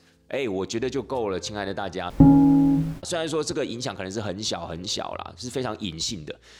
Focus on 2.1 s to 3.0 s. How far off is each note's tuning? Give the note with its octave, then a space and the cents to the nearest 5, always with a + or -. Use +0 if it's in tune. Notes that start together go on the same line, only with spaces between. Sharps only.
D#3 +45 C#4 +0